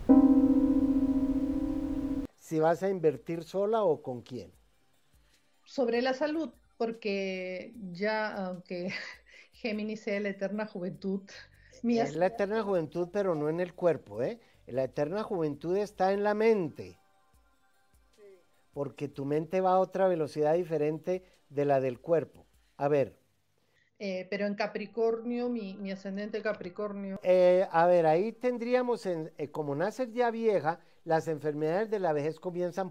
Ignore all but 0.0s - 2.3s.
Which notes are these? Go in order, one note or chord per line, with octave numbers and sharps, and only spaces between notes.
C4 C#4 D#4 B4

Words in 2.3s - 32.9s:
si vas a invertir sola o con quién. Sobre la salud, porque ya aunque Géminis sea la eterna juventud, es la eterna juventud, pero no en el cuerpo, ¿eh? La eterna juventud está en la mente. Porque tu mente va a otra velocidad diferente de la del cuerpo. A ver. Eh, pero en Capricornio, mi, ascendente Capricornio. Eh, a ver, ahí tendríamos, en, eh, como naces ya vieja, las enfermedades de la vejez comienzan